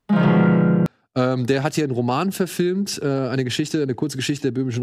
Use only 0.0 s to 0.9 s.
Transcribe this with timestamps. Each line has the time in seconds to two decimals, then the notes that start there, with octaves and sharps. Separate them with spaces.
0.09 G#3
0.13 F3
0.16 D#3
0.19 D3
0.23 B2